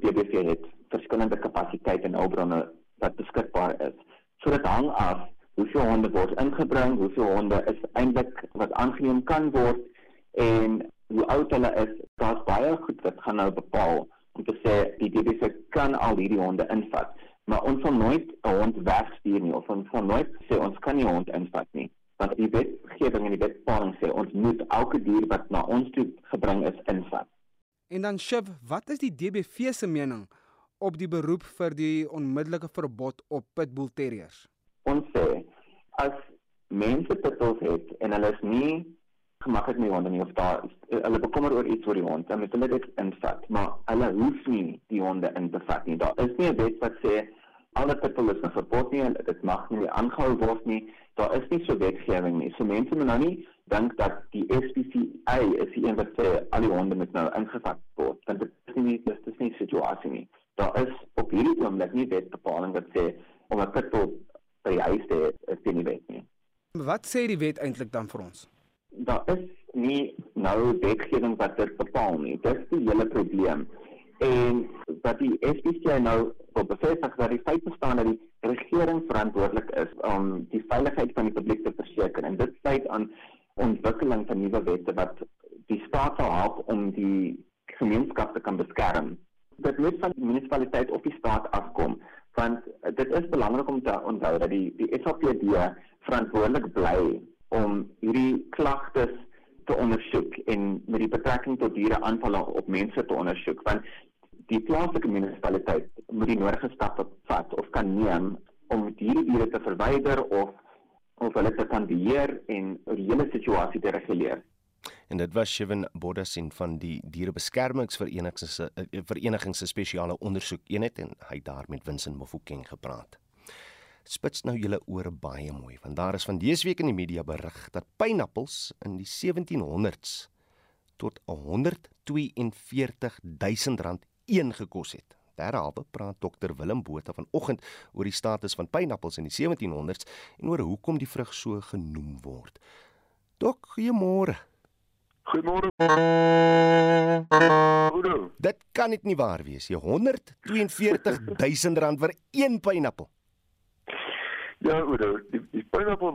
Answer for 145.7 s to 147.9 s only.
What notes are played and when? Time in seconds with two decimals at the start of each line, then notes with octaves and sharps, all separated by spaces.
145.80 E3
145.88 D#3
145.96 E3
147.32 D#3
147.40 E3
147.49 D#3